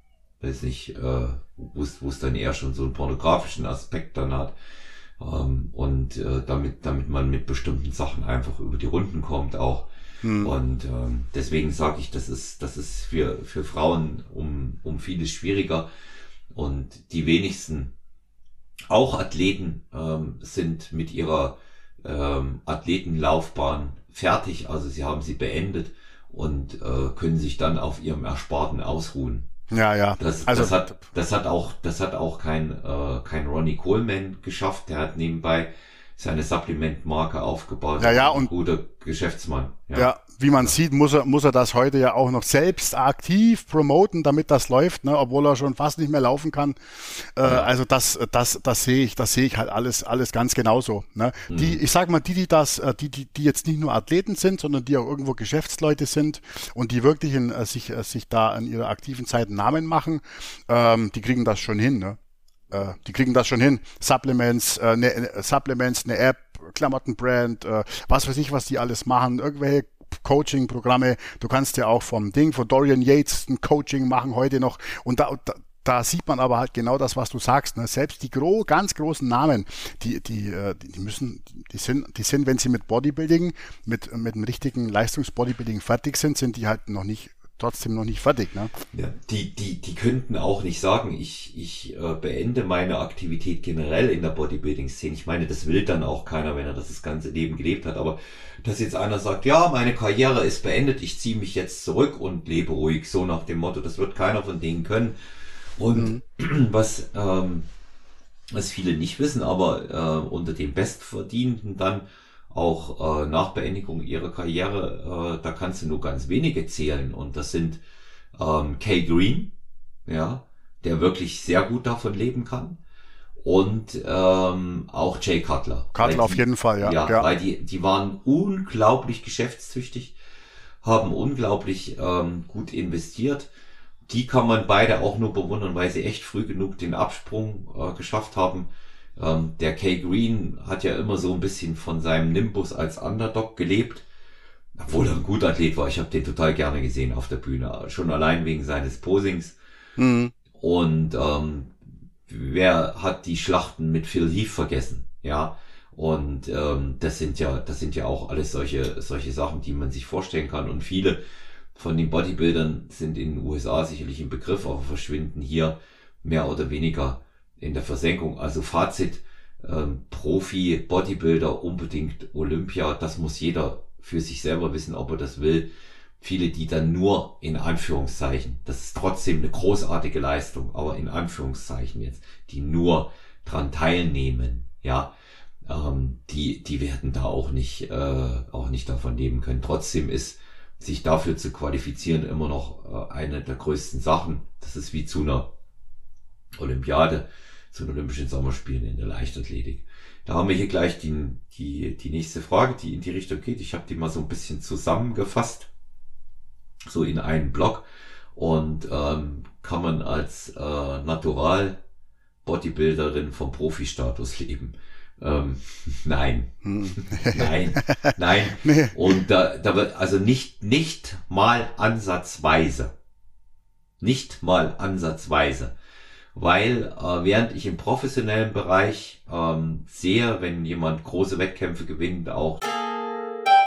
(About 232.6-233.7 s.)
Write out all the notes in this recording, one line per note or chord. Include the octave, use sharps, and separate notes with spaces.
A#3 G#4 A4
E4 G5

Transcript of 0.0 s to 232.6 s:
weiß nicht, äh, wo es dann eher schon so einen pornografischen Aspekt dann hat. Ähm, und äh, damit, damit man mit bestimmten Sachen einfach über die Runden kommt auch. Hm. Und ähm, deswegen sage ich, das ist, das ist für, für Frauen um, um vieles schwieriger. Und die wenigsten, auch Athleten, ähm, sind mit ihrer ähm, Athletenlaufbahn fertig. Also sie haben sie beendet und äh, können sich dann auf ihrem Ersparten ausruhen. Ja, ja. Das, also, das hat, das hat auch, das hat auch kein, äh, kein Ronnie Coleman geschafft. Der hat nebenbei seine Supplement-Marke aufgebaut. Ja, ja, und guter Geschäftsmann. Ja, ja wie man sieht, muss er, muss er das heute ja auch noch selbst aktiv promoten, damit das läuft, ne, obwohl er schon fast nicht mehr laufen kann. Äh, ja. Also das, das, das sehe ich, das sehe ich halt alles, alles ganz genauso. Ne. Mhm. Die, ich sag mal, die, die das, äh, die, die, die jetzt nicht nur Athleten sind, sondern die auch irgendwo Geschäftsleute sind und die wirklich in, äh, sich, äh, sich da in ihrer aktiven Zeit Namen machen, ähm, die kriegen das schon hin. Ne. Äh, die kriegen das schon hin. Supplements, äh, ne, äh, Supplements, eine App, Klamottenbrand, äh, was weiß ich, was die alles machen, irgendwelche Coaching-Programme. Du kannst ja auch vom Ding, von Dorian Yates ein Coaching machen heute noch. Und da, da, da sieht man aber halt genau das, was du sagst. Ne? Selbst die gro ganz großen Namen, die, die, äh, die müssen, die sind, die sind, wenn sie mit Bodybuilding, mit, mit dem richtigen Leistungsbodybuilding fertig sind, sind die halt noch nicht trotzdem noch nicht fertig, ne? Ja, die, die, die könnten auch nicht sagen, ich, ich äh, beende meine Aktivität generell in der Bodybuilding-Szene. Ich meine, das will dann auch keiner, wenn er das das ganze Leben gelebt hat. Aber dass jetzt einer sagt, ja, meine Karriere ist beendet, ich ziehe mich jetzt zurück und lebe ruhig, so nach dem Motto, das wird keiner von denen können. Und mhm. was, ähm, was viele nicht wissen, aber äh, unter den Bestverdienenden dann auch äh, nach Beendigung ihrer Karriere, äh, da kannst du nur ganz wenige zählen. Und das sind ähm, Kay Green, ja, der wirklich sehr gut davon leben kann. Und ähm, auch Jay Cutler. Cutler die, auf jeden Fall, ja. Ja, ja. weil die, die waren unglaublich geschäftstüchtig, haben unglaublich ähm, gut investiert. Die kann man beide auch nur bewundern, weil sie echt früh genug den Absprung äh, geschafft haben ähm, der Kay Green hat ja immer so ein bisschen von seinem Nimbus als Underdog gelebt, obwohl er ein guter Athlet war. Ich habe den total gerne gesehen auf der Bühne, schon allein wegen seines Posings. Mhm. Und ähm, wer hat die Schlachten mit Phil Heath vergessen? Ja. Und ähm, das sind ja, das sind ja auch alles solche, solche Sachen, die man sich vorstellen kann. Und viele von den Bodybuildern sind in den USA sicherlich im Begriff, aber verschwinden hier mehr oder weniger in der Versenkung. Also Fazit, ähm, Profi, Bodybuilder, unbedingt Olympia, das muss jeder für sich selber wissen, ob er das will. Viele, die dann nur in Anführungszeichen, das ist trotzdem eine großartige Leistung, aber in Anführungszeichen jetzt, die nur dran teilnehmen, ja, ähm, die, die werden da auch nicht, äh, auch nicht davon leben können. Trotzdem ist sich dafür zu qualifizieren immer noch äh, eine der größten Sachen. Das ist wie zu einer Olympiade zu den Olympischen Sommerspielen in der Leichtathletik. Da haben wir hier gleich die, die, die nächste Frage, die in die Richtung geht. Ich habe die mal so ein bisschen zusammengefasst, so in einen Block und ähm, kann man als äh, Natural Bodybuilderin vom Profi-Status leben. Ähm, nein, hm. nein, nein. Nee. Und da, da wird also nicht, nicht mal ansatzweise, nicht mal ansatzweise weil äh, während ich im professionellen Bereich ähm, sehe, wenn jemand große Wettkämpfe gewinnt, auch